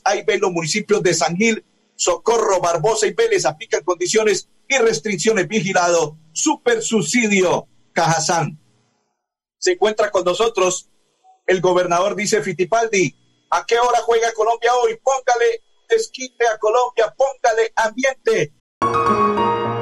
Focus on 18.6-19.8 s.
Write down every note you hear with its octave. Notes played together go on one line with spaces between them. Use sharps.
A#2 C#6
D#6
G#3 C#6
A#2 A#5
A#2